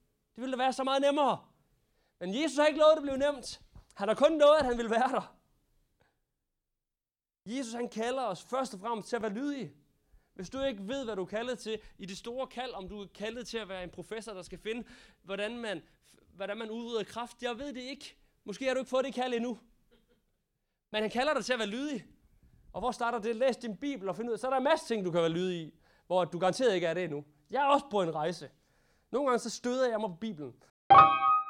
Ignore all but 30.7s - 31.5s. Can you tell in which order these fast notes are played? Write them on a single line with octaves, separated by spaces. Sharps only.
G5 C#6 D#6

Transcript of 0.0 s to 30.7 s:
Det ville da være så meget nemmere. Men Jesus har ikke lovet, at det blev nemt. Han har kun lovet, at han vil være der. Jesus han kalder os først og fremmest til at være lydige. Hvis du ikke ved, hvad du er kaldet til i det store kald, om du er kaldet til at være en professor, der skal finde, hvordan man, hvordan man udrydder kraft, jeg ved det ikke. Måske har du ikke fået det kald endnu. Men han kalder dig til at være lydig. Og hvor starter det? Læs din bibel og find ud af, så er der en masse ting, du kan være lydig i, hvor du garanteret ikke er det endnu. Jeg er også på en rejse. Nogle gange så støder jeg mig på Bibelen.